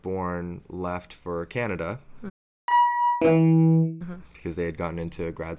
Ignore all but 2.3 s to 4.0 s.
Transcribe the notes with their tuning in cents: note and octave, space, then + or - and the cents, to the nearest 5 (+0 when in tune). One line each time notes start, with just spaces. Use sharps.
B5 -40
E3 -25